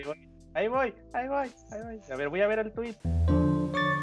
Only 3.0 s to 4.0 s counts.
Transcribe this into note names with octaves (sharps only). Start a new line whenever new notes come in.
E2
D3 F3 D4 C5
C#5 C#6 D6 A6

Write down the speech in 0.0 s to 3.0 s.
Ahí voy, ahí voy, ahí voy, ahí voy. A ver, voy a ver el tweet.